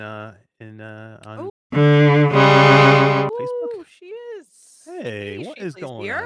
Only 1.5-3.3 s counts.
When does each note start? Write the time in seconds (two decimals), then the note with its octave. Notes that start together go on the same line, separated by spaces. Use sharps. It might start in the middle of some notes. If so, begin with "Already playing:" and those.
1.74 D3
2.31 C#3 G3 G#3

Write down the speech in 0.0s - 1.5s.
uh, in uh, on Facebook.